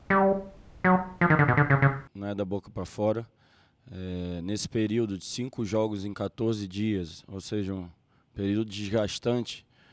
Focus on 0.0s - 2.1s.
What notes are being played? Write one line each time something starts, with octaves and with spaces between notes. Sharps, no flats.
G3
F#3
F3
D#3
D3
B2
D3
C#3
C#3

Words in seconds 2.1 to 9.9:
não é da boca para fora. É, nesse período de cinco jogos em 14 dias, ou seja, um período desgastante,